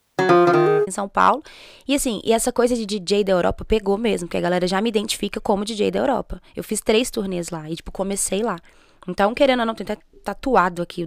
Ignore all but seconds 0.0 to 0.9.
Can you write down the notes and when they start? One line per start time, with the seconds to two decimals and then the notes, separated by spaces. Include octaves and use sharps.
0.19 F#3
0.29 F3 F4
0.47 F3
0.53 D#3
0.67 G#4